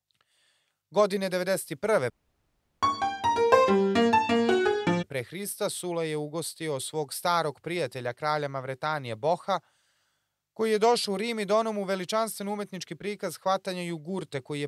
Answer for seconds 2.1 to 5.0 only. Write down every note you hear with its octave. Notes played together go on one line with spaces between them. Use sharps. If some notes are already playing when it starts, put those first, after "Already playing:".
C#6
G5
A#5
A#4
C5
G3
A#3
A5
A#3
F#4
G#4
F3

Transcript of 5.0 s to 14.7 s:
pre Hrista Sula je ugostio svog starog prijatelja kralja Mavretanije Boha, koji je došao u Rim i dono mu veličanstven umetnički prikaz hvatanja jugurte koji je